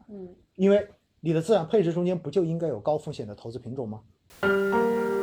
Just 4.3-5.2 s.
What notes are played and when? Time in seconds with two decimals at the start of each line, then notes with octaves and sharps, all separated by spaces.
4.43 G3 F6
4.72 A#3 A#5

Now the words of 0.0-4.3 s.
嗯因为你的资产配置中间不就应该有高风险的投资品种吗？